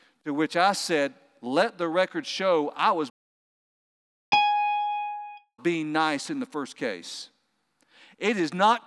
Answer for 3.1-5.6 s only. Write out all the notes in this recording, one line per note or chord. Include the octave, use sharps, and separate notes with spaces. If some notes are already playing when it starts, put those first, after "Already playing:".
G#5